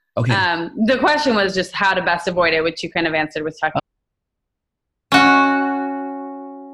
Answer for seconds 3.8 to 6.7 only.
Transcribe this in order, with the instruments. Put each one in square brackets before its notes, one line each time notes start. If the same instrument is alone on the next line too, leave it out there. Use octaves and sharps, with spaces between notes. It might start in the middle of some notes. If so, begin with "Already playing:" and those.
[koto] C#4 F#4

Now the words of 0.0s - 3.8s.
Okay. Um, the question was just how to best avoid it, which you kind of answered with talking.